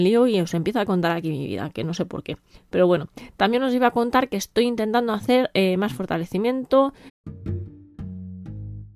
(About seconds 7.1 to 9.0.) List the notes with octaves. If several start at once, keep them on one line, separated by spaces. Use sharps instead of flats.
F#2
F#2 F4
D4
F#2
G#1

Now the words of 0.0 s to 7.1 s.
lío y os empiezo a contar aquí mi vida, que no sé por qué. Pero bueno, también os iba a contar que estoy intentando hacer eh, más fortalecimiento